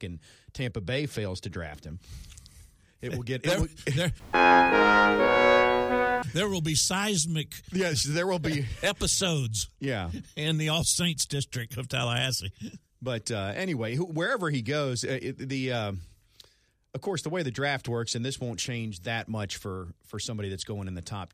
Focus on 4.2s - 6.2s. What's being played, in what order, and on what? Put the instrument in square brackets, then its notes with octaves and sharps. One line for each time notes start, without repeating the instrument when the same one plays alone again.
[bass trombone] F2 [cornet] G#5
[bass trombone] G#2 [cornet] A#4
[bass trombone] B2 [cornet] C#5
[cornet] B3